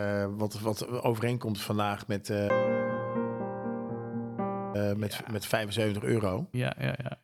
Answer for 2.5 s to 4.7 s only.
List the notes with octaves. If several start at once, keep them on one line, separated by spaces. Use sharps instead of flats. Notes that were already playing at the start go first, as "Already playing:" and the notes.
Already playing: A#2 G3 C5
A#3
A#2
A#2 A#4
G3
A#3
A#2
A#2
G3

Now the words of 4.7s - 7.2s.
met, Ja. met 75 euro. Ja, ja, ja.